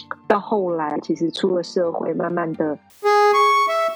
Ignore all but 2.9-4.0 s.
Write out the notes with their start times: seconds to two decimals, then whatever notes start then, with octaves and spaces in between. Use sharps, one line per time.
3.04 G#4
3.34 C#6
3.68 E5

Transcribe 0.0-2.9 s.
到后来其实出了社会，慢慢的。